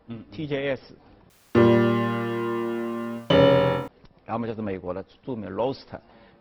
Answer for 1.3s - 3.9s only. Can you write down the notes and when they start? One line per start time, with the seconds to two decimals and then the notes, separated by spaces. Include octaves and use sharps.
1.55 A#2 G3
3.30 F1 C#3 C#4 F#7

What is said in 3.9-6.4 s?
要么就是美国的著名 Lost。